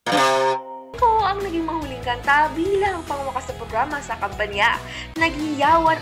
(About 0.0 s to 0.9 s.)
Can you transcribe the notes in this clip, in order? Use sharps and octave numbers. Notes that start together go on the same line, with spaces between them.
A#2
G2
C3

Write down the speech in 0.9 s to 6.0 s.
Ko ang naging mahuling kanta bilang pangwakas na programa sa kampanya. Naghiyawan